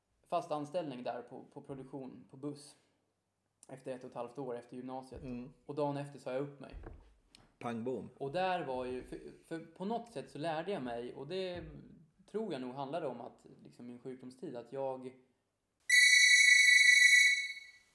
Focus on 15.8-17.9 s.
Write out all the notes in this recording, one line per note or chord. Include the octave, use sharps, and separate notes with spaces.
B6 C#7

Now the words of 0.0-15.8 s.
fast anställning där på, på produktion, på buss. Efter ett och ett halvt år efter gymnasiet. Mm. Och dagen efter sa jag upp mig. Pang bom. Och där var ju, för, för på något sätt så lärde jag mig, och det tror jag nog handlade om att liksom min sjukdomstid, att jag